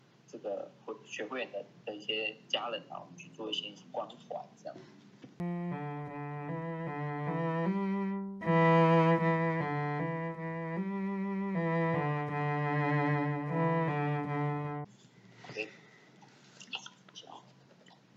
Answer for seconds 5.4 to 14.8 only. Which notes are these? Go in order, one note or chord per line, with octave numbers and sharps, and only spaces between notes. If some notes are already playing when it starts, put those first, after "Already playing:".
Already playing: F3
D3
D3
E3
D3
E3
G3
E3
E3
D3
E3
E3
G3
E3
D3
D3
E3
D3
D3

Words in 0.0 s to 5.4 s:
这个会学会员的的一些家人啊，我们去做一些关怀，这样。